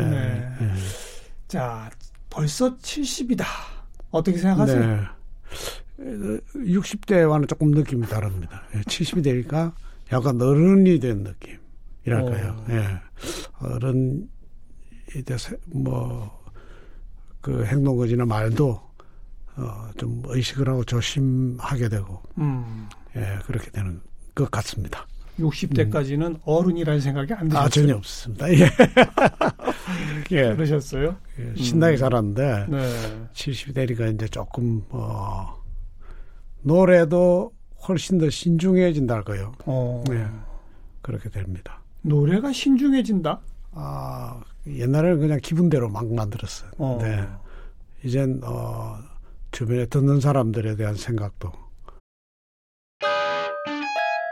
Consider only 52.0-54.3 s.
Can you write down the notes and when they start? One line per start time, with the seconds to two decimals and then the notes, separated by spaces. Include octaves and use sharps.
53.03 G#4 B4 D5 D#6 G6
53.67 D4
53.83 G#5
53.96 E5 F5 G#6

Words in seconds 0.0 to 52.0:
네. 네. 자, 벌써 70이다. 어떻게 생각하세요? 네. 60대와는 조금 느낌이 다릅니다. 70이 예, 되니까 약간 어른이 된 느낌이랄까요. 어. 예. 어른이 돼서 뭐, 그 행동거지나 말도 어, 좀 의식을 하고 조심하게 되고, 음. 예, 그렇게 되는 것 같습니다. 60대까지는 어른이라는 생각이 안 드셨어요? 아, 전혀 없습니다. 예. 예. 그러셨어요? 예, 신나게 음. 살았는데, 네. 70이 되니까 이제 조금, 어, 노래도 훨씬 더 신중해진다 할까요? 어. 네. 그렇게 됩니다. 노래가 신중해진다? 아, 옛날에는 그냥 기분대로 막 만들었어요. 어. 네. 이젠, 어, 주변에 듣는 사람들에 대한 생각도